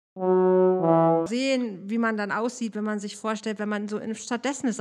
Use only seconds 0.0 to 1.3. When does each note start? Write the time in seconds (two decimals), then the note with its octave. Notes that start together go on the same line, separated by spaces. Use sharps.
0.19 F#3
0.80 E3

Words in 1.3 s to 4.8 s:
sehen, wie man dann aussieht, wenn man sich vorstellt, wenn man so in, stattdessen ist.